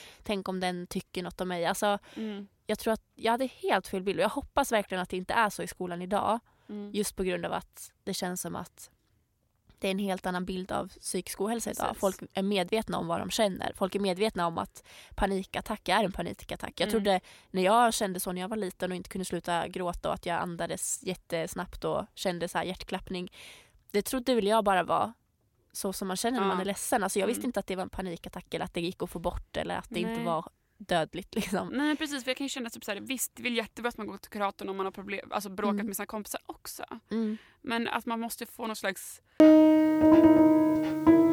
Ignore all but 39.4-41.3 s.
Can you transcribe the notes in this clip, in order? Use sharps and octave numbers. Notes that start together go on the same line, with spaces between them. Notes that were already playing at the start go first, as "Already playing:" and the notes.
Already playing: D#4
D#4
E4
D#4
D#4
E4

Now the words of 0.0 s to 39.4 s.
tänk om den tycker något om mig. Alltså Mm. jag tror att jag hade helt fel bild och jag hoppas verkligen att det inte är så i skolan idag. Mm. Just på grund av att det känns som att det är en helt annan bild av psykisk ohälsa idag. Precis. Folk är medvetna om vad de känner. Folk är medvetna om att panikattack är en panikattack. Jag Mm. trodde när jag kände så när jag var liten och inte kunde sluta gråta och att jag andades jättesnabbt och kände så här hjärtklappning. Det trodde väl jag bara var så som man känner när Ja. man är ledsen. Alltså jag visste Mm. inte att det var en panikattack eller att det gick att få bort eller att det inte Nej. var dödligt. Liksom. Nej precis, för jag kan ju känna typ så här, visst väl jättebra att man går till kuratorn om man har problem, alltså bråkat Mm. med sina kompisar också. Mm. Men att man måste få någon slags